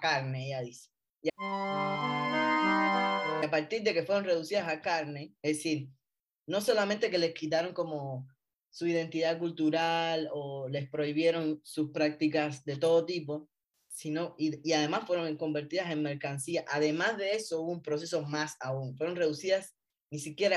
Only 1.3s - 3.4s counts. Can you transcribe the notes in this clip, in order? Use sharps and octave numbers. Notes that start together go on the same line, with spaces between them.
G3 C6
B5
C6
D3
B3
D#4
G3
B3
D#3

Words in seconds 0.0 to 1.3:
carne, ella dice, y